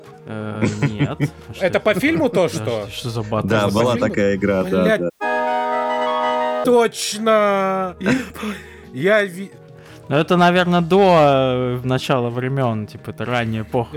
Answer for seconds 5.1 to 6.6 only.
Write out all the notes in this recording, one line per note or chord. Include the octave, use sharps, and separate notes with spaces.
B3 D#4 G#4 G#5
F#5
E5
B5
B5
C#6
B5
A#5